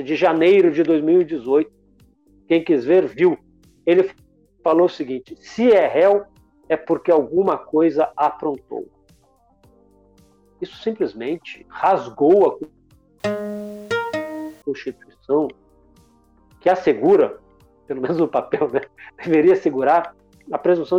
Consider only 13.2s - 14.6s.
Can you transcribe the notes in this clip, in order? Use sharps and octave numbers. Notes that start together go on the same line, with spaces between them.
G#3
A#4
D#4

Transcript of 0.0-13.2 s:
de janeiro de 2018. Quem quis ver, viu. Ele falou o seguinte: se é réu, é porque alguma coisa aprontou. Isso simplesmente rasgou a